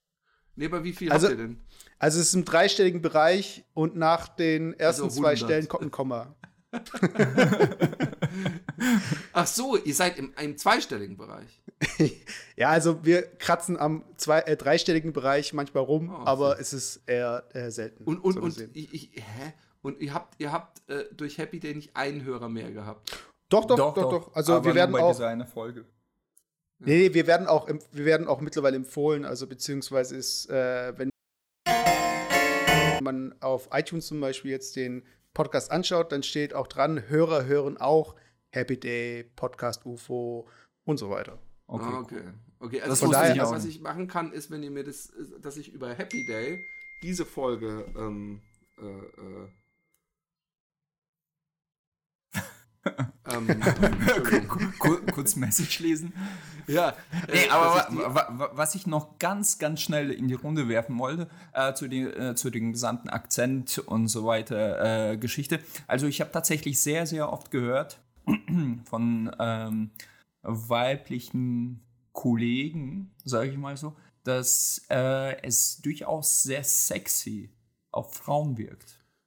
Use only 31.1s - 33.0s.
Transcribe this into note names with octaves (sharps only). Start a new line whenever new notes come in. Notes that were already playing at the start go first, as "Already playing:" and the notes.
A#3 B3 F4
C4 D#4 F4 C5
C#4 D4 F4 A4 C#5
E2 D#3 F4 A4 B4 F#5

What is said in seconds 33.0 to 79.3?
man auf iTunes zum Beispiel jetzt den Podcast anschaut, dann steht auch dran, Hörer hören auch Happy Day, Podcast UFO und so weiter. Okay. ah, okay. Okay, Das also wusste was, ich was ich machen kann, ist, wenn ihr mir das, dass ich über Happy Day diese Folge ähm, äh, äh, ähm, kurz Message lesen. Ja, Nee, äh, aber wa was ich noch ganz, ganz schnell in die Runde werfen wollte, äh, zu, den, äh, zu dem gesamten Akzent und so weiter äh, Geschichte. Also ich habe tatsächlich sehr, sehr oft gehört von ähm, weiblichen Kollegen, sage ich mal so, dass äh, es durchaus sehr sexy auf Frauen wirkt.